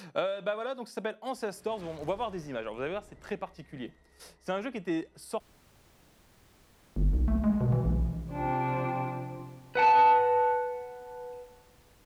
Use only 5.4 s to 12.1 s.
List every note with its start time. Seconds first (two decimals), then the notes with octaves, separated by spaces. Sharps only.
6.96 G1
7.13 B1
7.28 A3
7.44 G#3
7.61 B2
7.72 E3
7.85 A#1
8.30 C3 F3 C4 D4
9.75 B4 F#5 A5